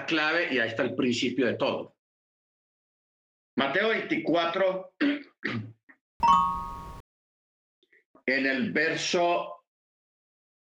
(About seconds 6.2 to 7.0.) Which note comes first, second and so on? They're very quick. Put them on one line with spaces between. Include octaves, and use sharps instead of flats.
A#5 C#6 D#6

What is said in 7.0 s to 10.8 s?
en el verso